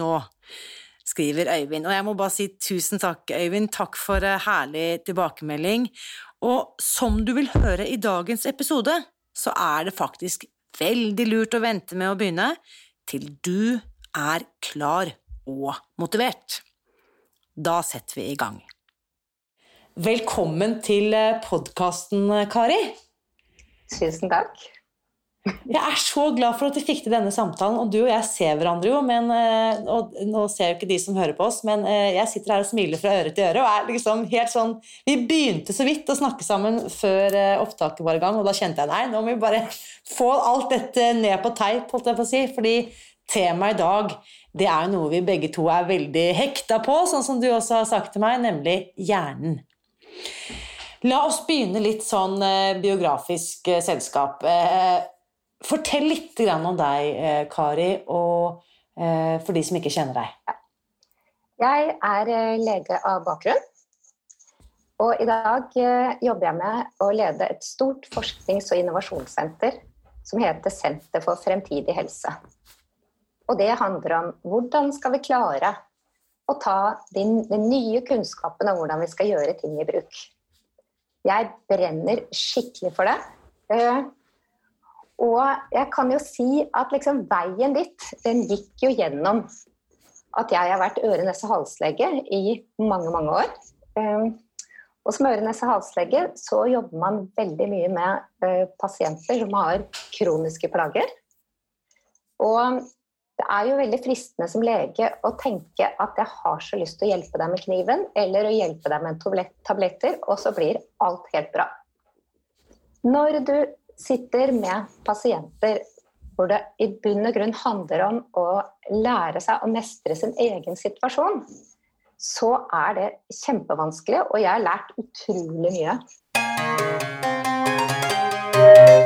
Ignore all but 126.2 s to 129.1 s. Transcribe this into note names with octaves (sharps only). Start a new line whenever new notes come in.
A#3 G#5
D#3
C#3
C#3
C4
C4
C#3 G#5
A#5
C#3 G#5
F5
G#3 G5
G#3
C3 D#5
C3
C5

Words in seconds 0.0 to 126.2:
nå skriver Øyvind. Og jeg må bare si tusen takk, Øyvind. Takk for eh, herlig tilbakemelding. Og som du vil høre i dagens episode, så er det faktisk veldig lurt å vente med å begynne til du er klar og motivert. Da setter vi i gang. Velkommen til eh, podkasten, Kari. Tusen takk. Jeg er så glad for at vi fikk til denne samtalen, og du og jeg ser hverandre jo, men, eh, og nå ser jo ikke de som hører på oss, men eh, jeg sitter her og smiler fra øre til øre. og er liksom helt sånn, Vi begynte så vidt å snakke sammen før eh, opptaket var i gang, og da kjente jeg nei, nå må vi bare få alt dette ned på teip, holdt jeg på å si, fordi temaet i dag det er jo noe vi begge to er veldig hekta på, sånn som du også har sagt til meg, nemlig hjernen. La oss begynne litt sånn biografisk selskap. Fortell litt om deg, eh, Kari, og eh, for de som ikke kjenner deg. Jeg er eh, lege av bakgrunn. Og i dag jobber jeg med å lede et stort forsknings- og innovasjonssenter som heter Senter for fremtidig helse. Og det handler om hvordan skal vi klare å ta den, den nye kunnskapen om hvordan vi skal gjøre ting i bruk. Jeg brenner skikkelig for det. Og jeg kan jo si at liksom veien dit, den gikk jo gjennom at jeg har vært øre-nese-halslege i mange, mange år. Ehm, og som øre-nese-halslege så jobber man veldig mye med eh, pasienter som har kroniske plager. Og det er jo veldig fristende som lege å tenke at jeg har så lyst til å hjelpe deg med kniven eller å hjelpe deg med tabletter, og så blir alt helt bra. Når du sitter med pasienter hvor det i bunn og grunn handler om å lære seg å mestre sin egen situasjon, så er det kjempevanskelig, og jeg har lært utrolig mye